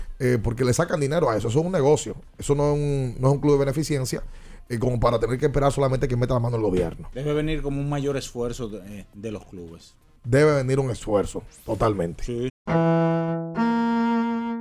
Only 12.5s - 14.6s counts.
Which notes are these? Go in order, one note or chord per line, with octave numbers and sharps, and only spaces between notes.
E3
A#3